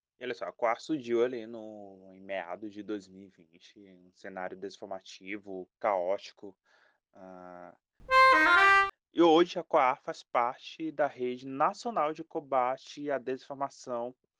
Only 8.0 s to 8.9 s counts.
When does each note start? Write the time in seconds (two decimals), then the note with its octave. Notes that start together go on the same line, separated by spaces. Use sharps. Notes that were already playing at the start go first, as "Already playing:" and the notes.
8.10 C5
8.33 D#4
8.46 F4
8.56 G4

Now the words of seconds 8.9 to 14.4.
e hoje a Coar faz parte da rede nacional de combate à desinformação